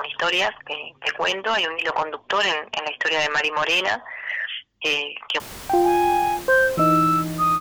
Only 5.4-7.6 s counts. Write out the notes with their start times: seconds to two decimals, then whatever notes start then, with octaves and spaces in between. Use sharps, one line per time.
5.70 F4 G5
5.84 G#5
6.48 C5 G6
6.77 E3 D#4 E6
7.38 D#6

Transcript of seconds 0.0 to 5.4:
historias que, cuento, hay un hilo conductor en, en la historia de Mari Morena que